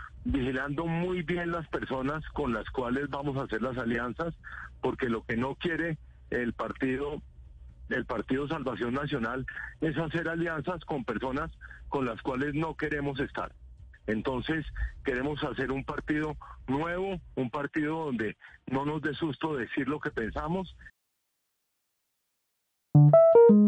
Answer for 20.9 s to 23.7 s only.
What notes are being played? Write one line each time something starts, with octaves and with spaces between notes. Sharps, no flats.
D3
E5
A#4
G#3